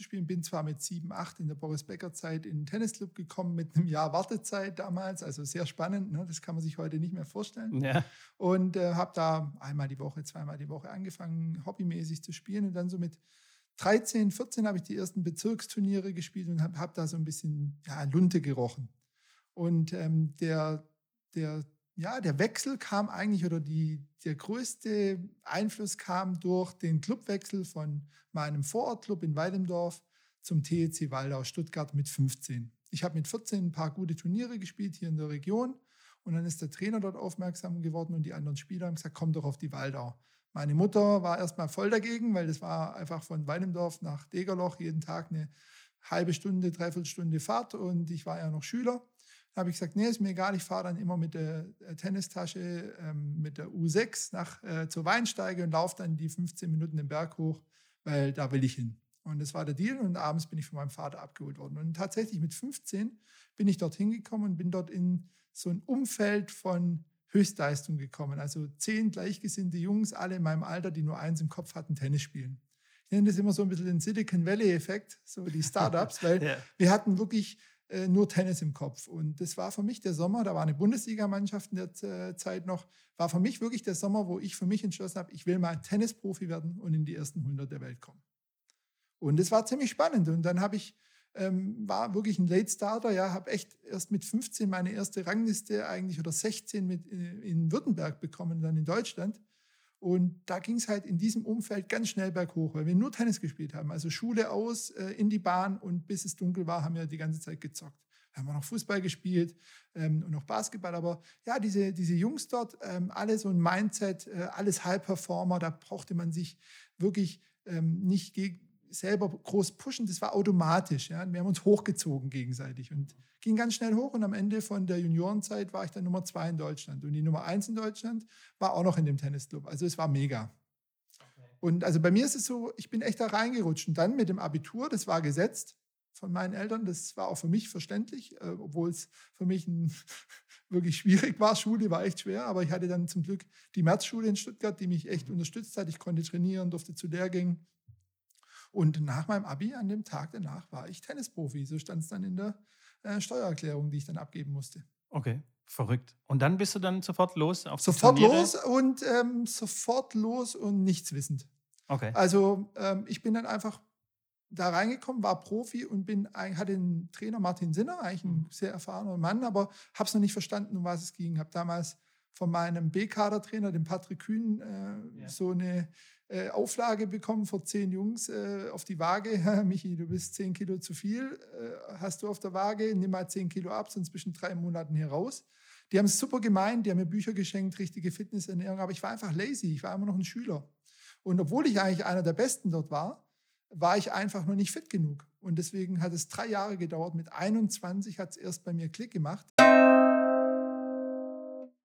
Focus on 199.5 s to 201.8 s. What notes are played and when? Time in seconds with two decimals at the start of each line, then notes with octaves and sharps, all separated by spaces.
199.59 C4 D#4 E5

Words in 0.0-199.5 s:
spielen. Bin zwar mit sieben, acht in der Boris Becker Zeit in den Tennisclub gekommen mit einem Jahr Wartezeit damals, also sehr spannend. Ne? Das kann man sich heute nicht mehr vorstellen. Ja. Und äh, habe da einmal die Woche, zweimal die Woche angefangen, hobbymäßig zu spielen und dann so mit 13, 14 habe ich die ersten Bezirksturniere gespielt und habe hab da so ein bisschen ja, Lunte gerochen. Und ähm, der, der ja, der Wechsel kam eigentlich oder die, der größte Einfluss kam durch den Clubwechsel von meinem Vorortclub in Weidendorf zum TEC Waldau Stuttgart mit 15. Ich habe mit 14 ein paar gute Turniere gespielt hier in der Region und dann ist der Trainer dort aufmerksam geworden und die anderen Spieler haben gesagt, komm doch auf die Waldau. Meine Mutter war erstmal voll dagegen, weil das war einfach von Weidendorf nach Degerloch jeden Tag eine halbe Stunde, dreiviertel Stunde Fahrt und ich war ja noch Schüler habe ich gesagt, nee, ist mir egal, ich fahre dann immer mit der äh, Tennistasche ähm, mit der U6 nach, äh, zur Weinsteige und laufe dann die 15 Minuten den Berg hoch, weil da will ich hin. Und das war der Deal und abends bin ich von meinem Vater abgeholt worden. Und tatsächlich mit 15 bin ich dorthin gekommen und bin dort in so ein Umfeld von Höchstleistung gekommen. Also zehn gleichgesinnte Jungs, alle in meinem Alter, die nur eins im Kopf hatten, Tennis spielen. Ich nenne das immer so ein bisschen den Silicon Valley-Effekt, so die Startups, weil ja. wir hatten wirklich äh, nur Tennis im Kopf. Und das war für mich der Sommer, da war eine Bundesligamannschaft in der äh, Zeit noch, war für mich wirklich der Sommer, wo ich für mich entschlossen habe, ich will mal Tennisprofi werden und in die ersten 100 der Welt kommen. Und das war ziemlich spannend. Und dann habe ich, ähm, war wirklich ein Late Starter, ja, habe echt erst mit 15 meine erste Rangliste eigentlich oder 16 mit in, äh, in Württemberg bekommen, dann in Deutschland. Und da ging es halt in diesem Umfeld ganz schnell berghoch, weil wir nur Tennis gespielt haben. Also Schule aus, äh, in die Bahn und bis es dunkel war, haben wir die ganze Zeit gezockt. Wir haben auch noch Fußball gespielt ähm, und noch Basketball. Aber ja, diese, diese Jungs dort, ähm, alle so ein Mindset, äh, alles High-Performer, da brauchte man sich wirklich ähm, nicht gegen, selber groß pushen, das war automatisch. Ja. Wir haben uns hochgezogen gegenseitig und ging ganz schnell hoch. Und am Ende von der Juniorenzeit war ich dann Nummer zwei in Deutschland. Und die Nummer eins in Deutschland war auch noch in dem Tennisclub. Also es war mega. Okay. Und also bei mir ist es so, ich bin echt da reingerutscht. Und dann mit dem Abitur, das war gesetzt von meinen Eltern. Das war auch für mich verständlich, äh, obwohl es für mich ein, wirklich schwierig war. Schule war echt schwer, aber ich hatte dann zum Glück die Märzschule in Stuttgart, die mich echt unterstützt hat. Ich konnte trainieren, durfte zu Lehrgängen und nach meinem Abi, an dem Tag danach, war ich Tennisprofi. So stand es dann in der äh, Steuererklärung, die ich dann abgeben musste. Okay, verrückt. Und dann bist du dann sofort los auf Sofort los und ähm, sofort los und nichts wissend. Okay. Also ähm, ich bin dann einfach da reingekommen, war Profi und bin hatte einen Trainer Martin Sinner, eigentlich ein mhm. sehr erfahrener Mann, aber habe es noch nicht verstanden, um was es ging. Habe damals von meinem B-Kader-Trainer, dem Patrick Kühn, äh, ja. so eine äh, Auflage bekommen vor zehn Jungs äh, auf die Waage. Michi, du bist zehn Kilo zu viel, äh, hast du auf der Waage, nimm mal zehn Kilo ab, sonst bist du in drei Monaten hier raus. Die haben es super gemeint, die haben mir Bücher geschenkt, richtige Fitnessernährung, aber ich war einfach lazy, ich war immer noch ein Schüler. Und obwohl ich eigentlich einer der Besten dort war, war ich einfach noch nicht fit genug. Und deswegen hat es drei Jahre gedauert. Mit 21 hat es erst bei mir Klick gemacht,